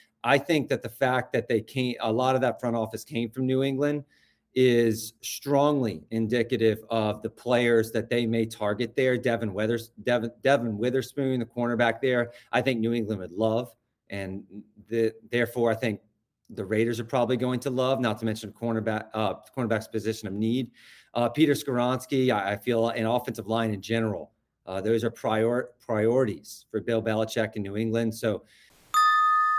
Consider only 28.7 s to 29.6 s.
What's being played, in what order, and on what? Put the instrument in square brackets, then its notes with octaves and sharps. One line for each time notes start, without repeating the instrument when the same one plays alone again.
[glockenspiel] D#6 A6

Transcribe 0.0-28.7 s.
I think that the fact that they came, a lot of that front office came from New England is strongly indicative of the players that they may target there. Devin Withers, Devin, Devin Witherspoon, the cornerback there, I think New England would love. And the, therefore, I think the Raiders are probably going to love, not to mention cornerback, uh, cornerback's position of need. Uh, Peter Skoronski, I, I feel, an offensive line in general, uh, those are prior, priorities for Bill Belichick in New England. So,